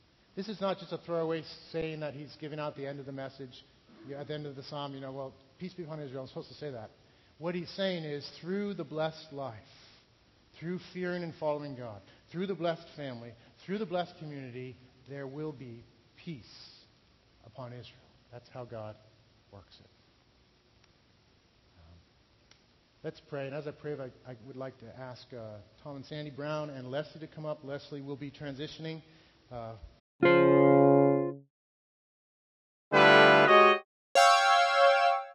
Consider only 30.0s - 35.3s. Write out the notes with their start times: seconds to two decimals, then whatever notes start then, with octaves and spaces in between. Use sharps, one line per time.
30.23 C#3 F4 C5
32.93 D3 G3 A3 E4 F4 B4
33.48 G#3 F#4 G4 C#5 D#5
34.15 C#5 F5 G5 E6